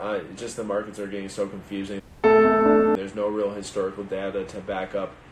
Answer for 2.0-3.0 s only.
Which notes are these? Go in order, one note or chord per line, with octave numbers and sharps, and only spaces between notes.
A3 A4
A3
D4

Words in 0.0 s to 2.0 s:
Uh, just the markets are getting so confusing.